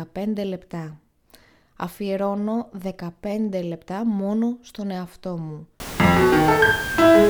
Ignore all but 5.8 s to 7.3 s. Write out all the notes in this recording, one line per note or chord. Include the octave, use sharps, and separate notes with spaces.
F2
B2
D#3
A4
G6
E4
G#3